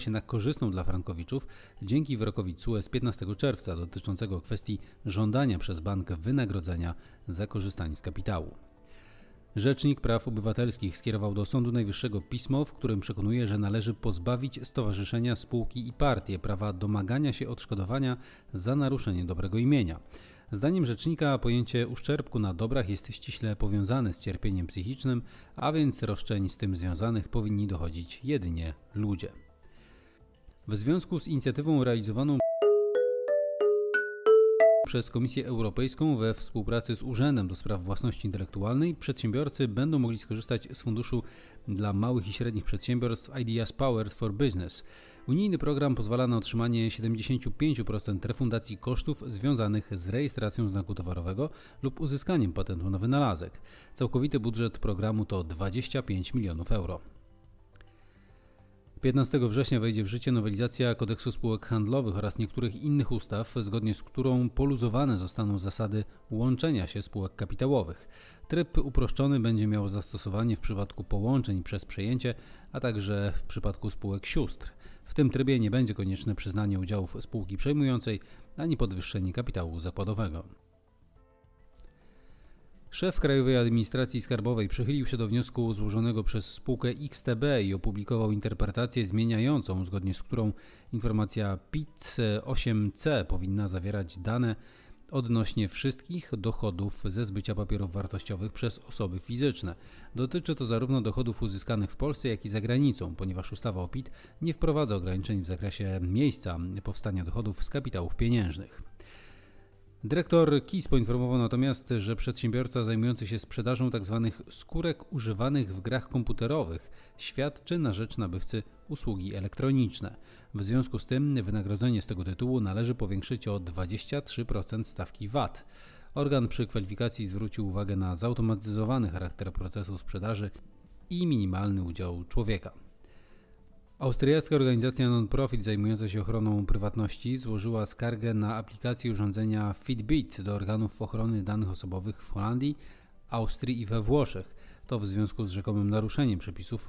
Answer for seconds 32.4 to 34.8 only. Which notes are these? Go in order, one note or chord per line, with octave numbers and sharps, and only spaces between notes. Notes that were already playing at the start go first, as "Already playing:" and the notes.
Already playing: E5
G#4
B4
D5
G#4
F#6
A4
E5